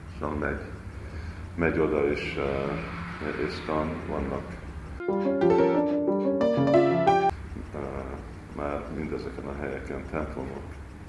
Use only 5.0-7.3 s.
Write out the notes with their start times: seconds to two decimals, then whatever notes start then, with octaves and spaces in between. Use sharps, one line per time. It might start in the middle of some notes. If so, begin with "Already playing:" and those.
Already playing: F4
5.08 G3
5.25 C#4
5.41 F3 G4
5.50 A4
5.58 C#4 A#4
5.74 D4
5.91 D4
6.07 G3
6.25 C#4
6.40 A#3 D5
6.57 C#3
6.67 D5
6.74 F4 E5
6.91 F3
7.06 G4 G5